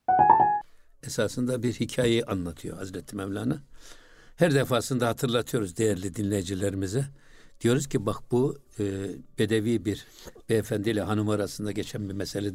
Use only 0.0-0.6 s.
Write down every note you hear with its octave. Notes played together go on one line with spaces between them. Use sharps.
F#5
G#5
A5
G#5